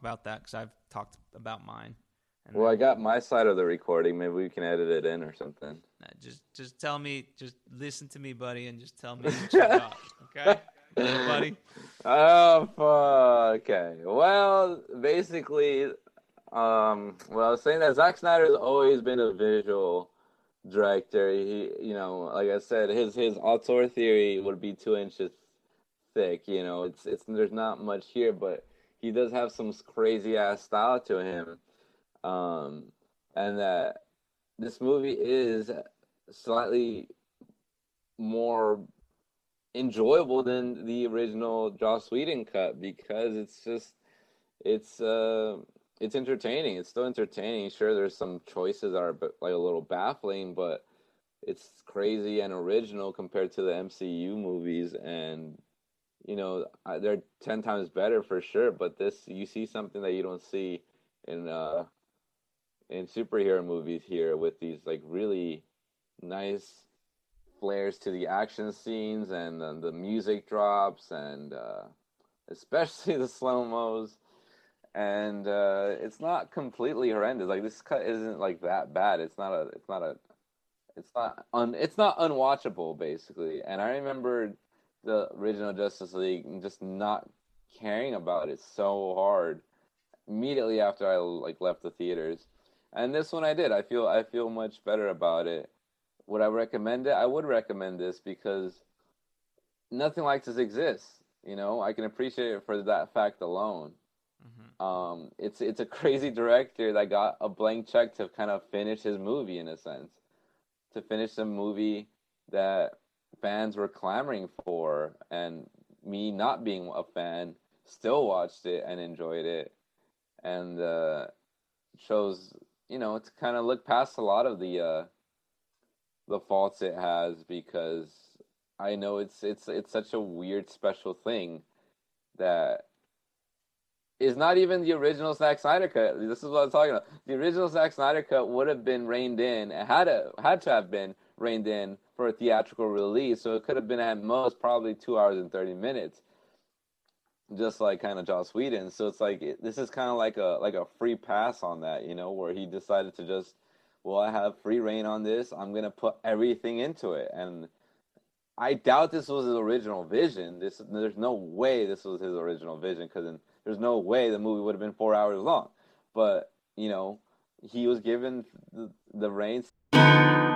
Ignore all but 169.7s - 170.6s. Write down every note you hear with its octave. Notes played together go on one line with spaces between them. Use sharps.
D3 F3 B3 D#4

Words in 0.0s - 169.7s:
about that because I've talked about mine. Well, I got my side of the recording. Maybe we can edit it in or something. just, just tell me. Just listen to me, buddy, and just tell me what you got. Okay, buddy. Oh, fuck. okay. Well, basically, um, well, I was saying that Zack Snyder's always been a visual director. He, you know, like I said, his his auteur theory would be two inches thick. You know, it's it's there's not much here, but he does have some crazy ass style to him um, and that this movie is slightly more enjoyable than the original Joss Whedon cut because it's just it's uh it's entertaining. It's still entertaining. Sure, there's some choices that are like a little baffling, but it's crazy and original compared to the MCU movies, and you know they're ten times better for sure. But this, you see something that you don't see in uh, in superhero movies here with these like really nice flares to the action scenes and uh, the music drops and uh, especially the slow mos and uh, it's not completely horrendous like this cut isn't like that bad it's not a it's not a it's not un it's not unwatchable basically and i remember the original justice league just not caring about it so hard immediately after i like left the theaters And this one I did. I feel I feel much better about it. Would I recommend it? I would recommend this because nothing like this exists. You know, I can appreciate it for that fact alone. Mm-hmm. Um, it's it's a crazy director that got a blank check to kind of finish his movie in a sense, to finish a movie that fans were clamoring for, and me not being a fan still watched it and enjoyed it, and uh, shows you know to kind of look past a lot of the uh, the faults it has because I know it's it's it's such a weird special thing that is not even the original Zack Snyder cut. This is what I'm talking about. The original Zack Snyder cut would have been reined in, had to, had to have been reined in for a theatrical release. So it could have been at most probably two hours and thirty minutes, just like kind of Joss Whedon. So it's like it, this is kind of like a like a free pass on that, you know, where he decided to just, well, I have free reign on this. I'm gonna put everything into it, and I doubt this was his original vision. This there's no way this was his original vision because there's no way the movie would have been four hours long. But you know, he was given the, the reins